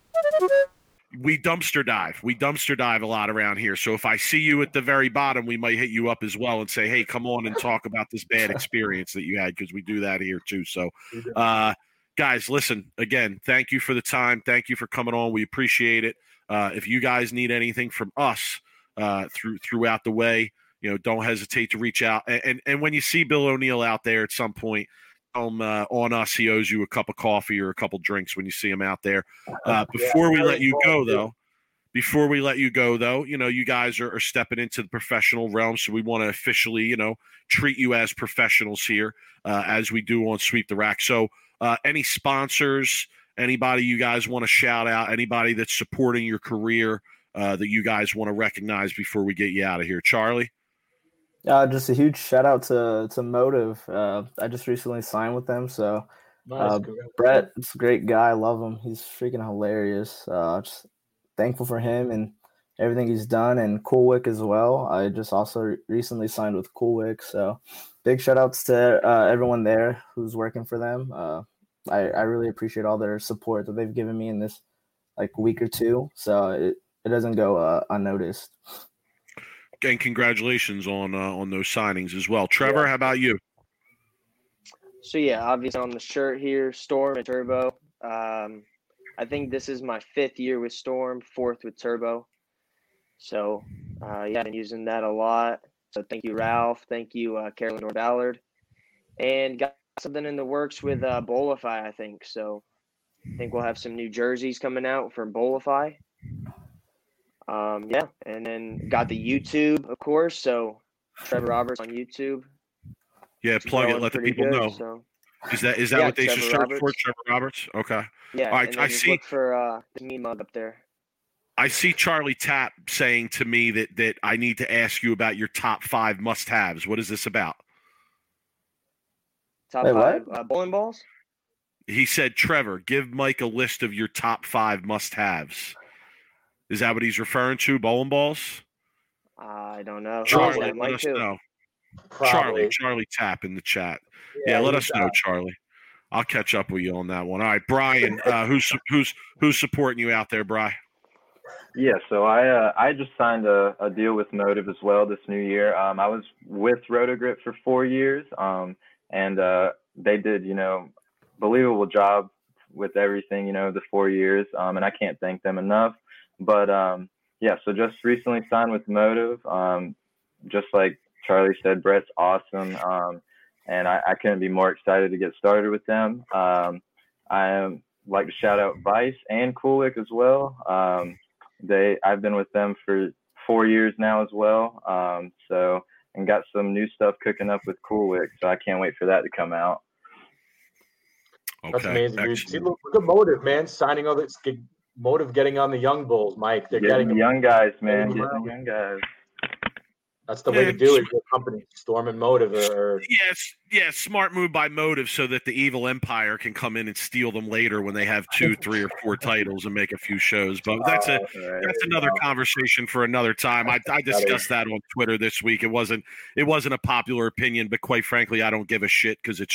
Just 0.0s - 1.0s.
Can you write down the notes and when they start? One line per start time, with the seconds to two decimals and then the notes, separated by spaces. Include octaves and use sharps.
0.15 E5
0.23 D5
0.32 D#5
0.41 F#4
0.49 C#5